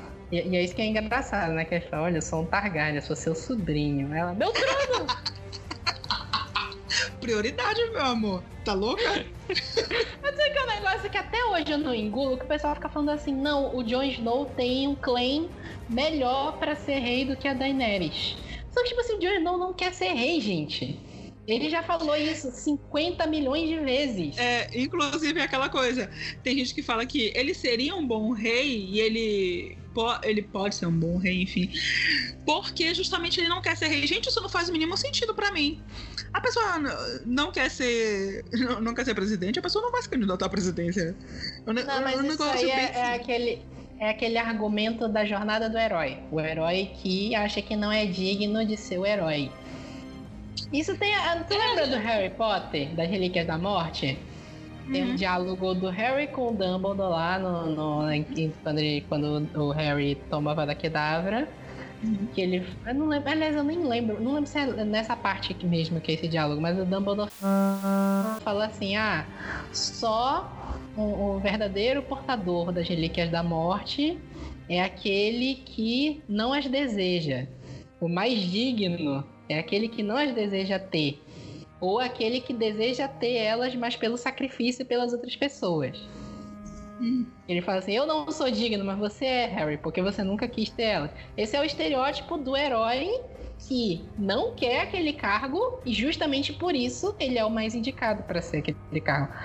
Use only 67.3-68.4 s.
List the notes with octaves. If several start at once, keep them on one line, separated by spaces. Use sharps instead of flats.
G3
G3
A3